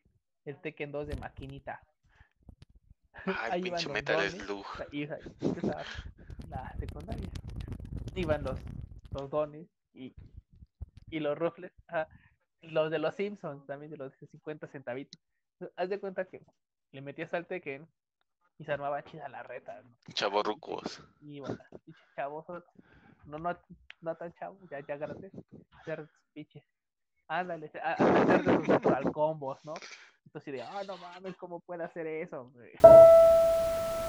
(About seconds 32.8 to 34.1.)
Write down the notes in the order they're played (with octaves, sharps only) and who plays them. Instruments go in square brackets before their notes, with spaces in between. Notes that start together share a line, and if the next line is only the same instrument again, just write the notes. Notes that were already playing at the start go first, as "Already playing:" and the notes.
[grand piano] E5